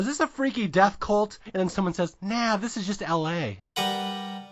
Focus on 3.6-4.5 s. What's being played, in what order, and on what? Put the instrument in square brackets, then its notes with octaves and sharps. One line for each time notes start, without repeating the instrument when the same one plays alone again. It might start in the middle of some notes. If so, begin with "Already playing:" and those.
[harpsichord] G3 A#4 B4 F#5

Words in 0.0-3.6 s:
Is this a freaky death cult? And then someone says, Nah, this is just L.A.